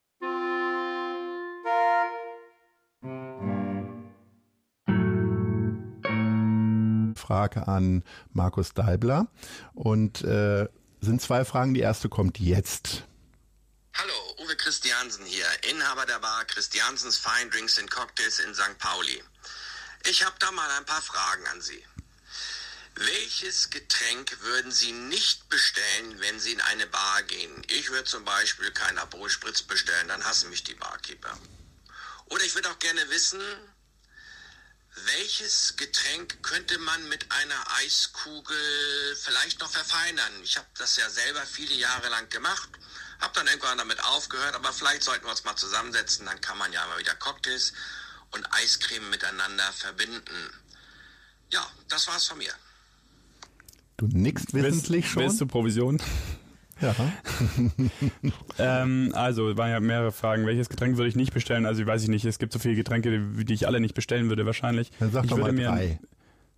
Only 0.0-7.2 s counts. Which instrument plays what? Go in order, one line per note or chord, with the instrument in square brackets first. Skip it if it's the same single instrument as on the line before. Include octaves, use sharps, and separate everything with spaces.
[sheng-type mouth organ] C4 [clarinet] F4
[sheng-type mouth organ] F4 A#4
[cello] C3
G2 A#2
[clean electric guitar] C2 F#2 A2 F#3 A3
A2 A#4 C#5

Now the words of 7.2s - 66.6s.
Frage an Markus Deibler? Und äh, sind zwei Fragen. Die erste kommt jetzt. Hallo, Uwe Christiansen hier, Inhaber der Bar Christiansens Fine Drinks and Cocktails in St. Pauli. Ich habe da mal ein paar Fragen an Sie. Welches Getränk würden Sie nicht bestellen, wenn Sie in eine Bar gehen? Ich würde zum Beispiel keinen Aperol Spritz bestellen, dann hassen mich die Barkeeper. Oder ich würde auch gerne wissen, welches Getränk könnte man mit einer Eiskugel vielleicht noch verfeinern? Ich habe das ja selber viele Jahre lang gemacht, habe dann irgendwann damit aufgehört, aber vielleicht sollten wir uns mal zusammensetzen, dann kann man ja mal wieder Cocktails und Eiscreme miteinander verbinden. Ja, das war's von mir. Du nickst wissentlich Willst, schon. willst du Provision? ja. Ähm, also, waren ja mehrere Fragen. Welches Getränk würde ich nicht bestellen? Also, weiß ich nicht. Es gibt so viele Getränke, die, die ich alle nicht bestellen würde, wahrscheinlich. Dann sag ich doch mal drei.